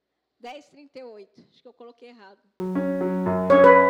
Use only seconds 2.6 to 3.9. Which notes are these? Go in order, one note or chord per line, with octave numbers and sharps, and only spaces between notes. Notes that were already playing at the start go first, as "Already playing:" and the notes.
Already playing: F#3
C#4
F#3
F#2
C#4 C#5
B4